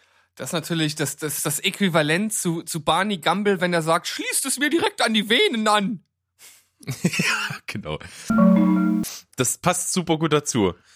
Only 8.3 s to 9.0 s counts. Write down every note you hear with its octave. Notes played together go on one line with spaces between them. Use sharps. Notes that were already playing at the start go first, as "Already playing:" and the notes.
Already playing: A3
F#3
D#4
A3